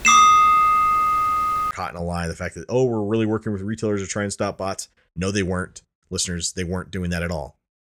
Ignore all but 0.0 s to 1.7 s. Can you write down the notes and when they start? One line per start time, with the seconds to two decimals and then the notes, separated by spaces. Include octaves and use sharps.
0.05 D6 D#6 C7 E7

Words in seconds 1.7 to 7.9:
caught in a lie the fact that oh we're really working with retailers to try and stop bots. No they weren't. Listeners they weren't doing that at all.